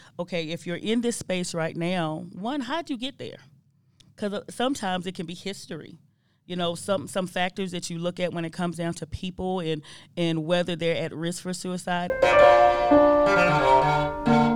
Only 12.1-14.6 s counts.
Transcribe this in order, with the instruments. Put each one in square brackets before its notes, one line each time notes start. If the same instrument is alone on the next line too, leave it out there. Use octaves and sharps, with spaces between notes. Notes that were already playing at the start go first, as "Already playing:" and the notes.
Already playing: [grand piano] C5
[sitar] A#2 [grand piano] C5
[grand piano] D5
[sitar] A#2 [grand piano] C5
[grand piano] D4
[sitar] G3
F3
D3
C3
D3
[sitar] D3 [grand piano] A#3